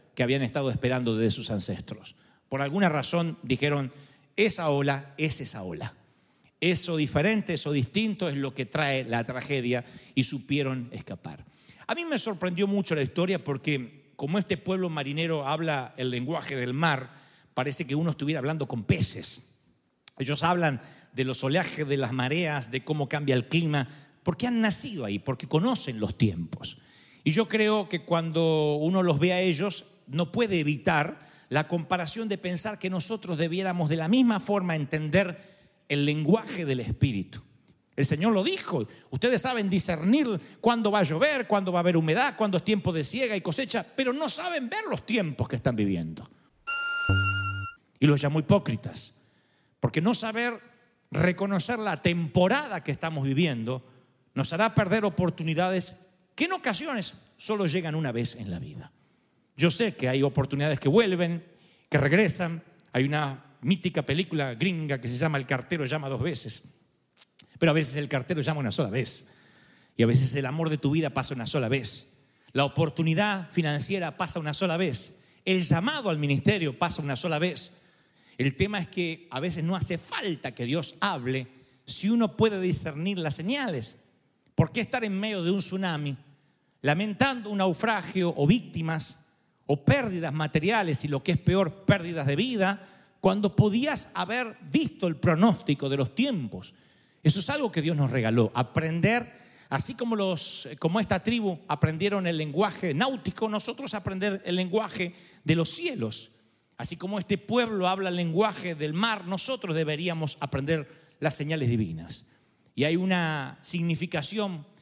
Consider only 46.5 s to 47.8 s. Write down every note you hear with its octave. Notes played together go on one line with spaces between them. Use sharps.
F6
G2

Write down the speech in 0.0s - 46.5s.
que habían estado esperando desde sus ancestros. Por alguna razón dijeron, esa ola es esa ola. Eso diferente, eso distinto es lo que trae la tragedia y supieron escapar. A mí me sorprendió mucho la historia porque como este pueblo marinero habla el lenguaje del mar, parece que uno estuviera hablando con peces. Ellos hablan de los oleajes, de las mareas, de cómo cambia el clima, porque han nacido ahí, porque conocen los tiempos. Y yo creo que cuando uno los ve a ellos, no puede evitar la comparación de pensar que nosotros debiéramos de la misma forma entender el lenguaje del Espíritu. El Señor lo dijo. Ustedes saben discernir cuándo va a llover, cuándo va a haber humedad, cuándo es tiempo de siega y cosecha, pero no saben ver los tiempos que están viviendo.